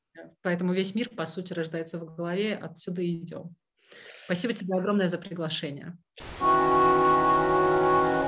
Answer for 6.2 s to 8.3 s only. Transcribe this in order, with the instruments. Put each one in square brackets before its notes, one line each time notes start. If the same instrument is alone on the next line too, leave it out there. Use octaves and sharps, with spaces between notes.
[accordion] D#3 E3 C#4 F#4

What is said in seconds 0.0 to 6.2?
далее. Поэтому весь мир, по сути, рождается в голове, отсюда и идем. Спасибо тебе огромное за приглашение.